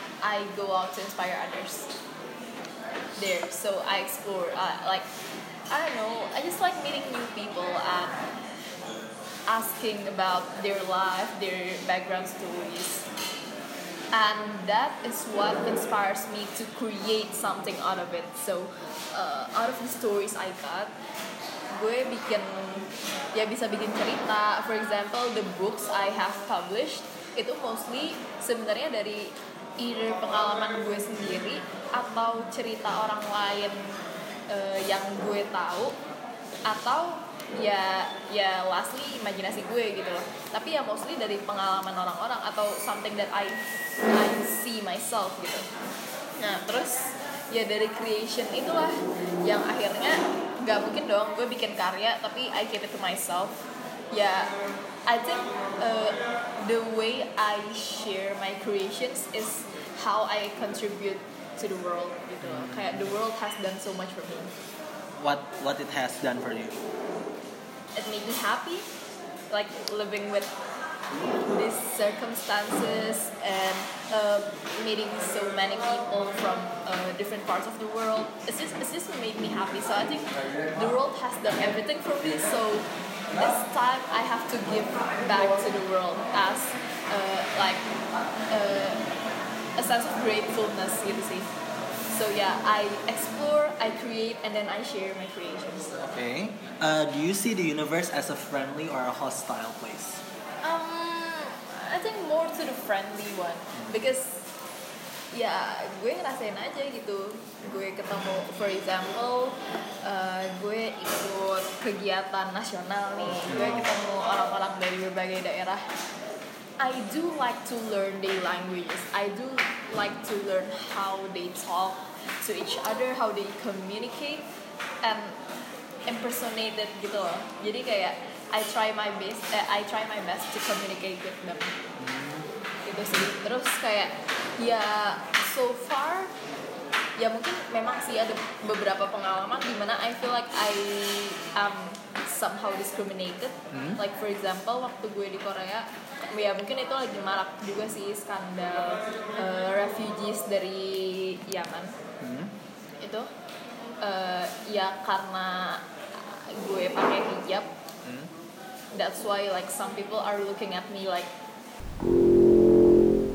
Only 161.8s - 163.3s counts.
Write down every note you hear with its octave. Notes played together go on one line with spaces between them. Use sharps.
F1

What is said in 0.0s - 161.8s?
I go out to inspire others there. So I explore uh, like I don't know. I just like meeting new people and asking about their life, their background stories. And that is what inspires me to create something out of it. So, uh, out of the stories I got, gue bikin ya bisa bikin cerita. For example, the books I have published itu mostly sebenarnya dari either pengalaman gue sendiri atau cerita orang lain eh, yang gue tahu atau ya ya lastly imajinasi gue gitu loh. Tapi ya mostly dari pengalaman orang-orang atau something that I I see myself gitu. Nah terus ya dari creation itulah yang akhirnya nggak mungkin dong gue bikin karya tapi I keep it to myself. Ya I think uh, the way I share my creations is how I contribute to the world gitu loh. Kayak the world has done so much for me. What what it has done for you? It made me happy like living with these circumstances and uh, meeting so many people from uh, different parts of the world. It's just it's just made me happy. So i think the world has done everything for me. So this time i have to give back to the world as uh, like uh, a sense of gratefulness gitu sih so yeah i explore i create and then i share my creations. Okay. Uh, do you see the universe as a friendly or a hostile place? Um, I think more to the friendly one. Because ya gue ngerasain aja gitu. Gue ketemu for example uh, gue ikut kegiatan nasional nih. Gue ketemu orang-orang dari berbagai daerah. I do like to learn their languages. I do like to learn how they talk to each other how they communicate and impersonated gitu loh. Jadi kayak I try my best eh, I try my best to communicate with them. Gitu sih. Terus kayak ya so far ya mungkin memang sih ada beberapa pengalaman di mana I feel like I am somehow discriminated. Like for example waktu gue di Korea ya mungkin itu lagi marak juga sih skandal eh, refugees dari Yaman. Itu eh, ya karena gue pakai hijab. That's why like some people are looking at me like